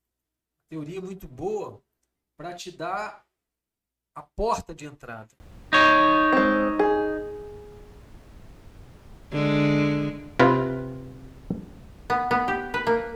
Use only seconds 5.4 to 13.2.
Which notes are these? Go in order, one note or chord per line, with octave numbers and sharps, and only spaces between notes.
D#4 C#5
G#3 C4
G#4
D3 G#3
C3 F4 B4
B3
B3
G4
B4
A#3